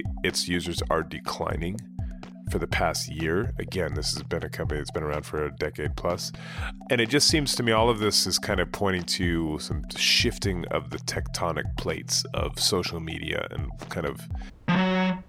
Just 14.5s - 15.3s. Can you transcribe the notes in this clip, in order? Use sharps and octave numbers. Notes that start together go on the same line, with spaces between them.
F3
F#3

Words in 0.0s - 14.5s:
its users are declining for the past year. Again, this has been a company that's been around for a decade plus. And it just seems to me all of this is kind of pointing to some shifting of the tectonic plates of social media and kind of